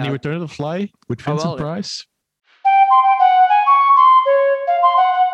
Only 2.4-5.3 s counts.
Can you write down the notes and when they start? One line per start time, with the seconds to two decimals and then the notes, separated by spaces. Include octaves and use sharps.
2.65 G5
2.90 C6
3.03 G5
3.20 F#5
3.49 G#5
3.66 C#6
3.96 C6
4.26 C#5
4.67 F5
4.83 C6
4.97 F#5
5.14 F#5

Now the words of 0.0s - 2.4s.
niet Return of the Fly? With Ah, Vincent. Price?